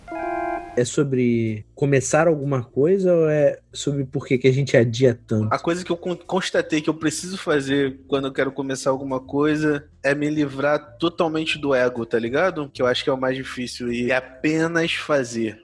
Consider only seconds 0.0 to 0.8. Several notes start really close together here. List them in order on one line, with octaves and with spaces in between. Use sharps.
F5 E4 G#5 G5 F4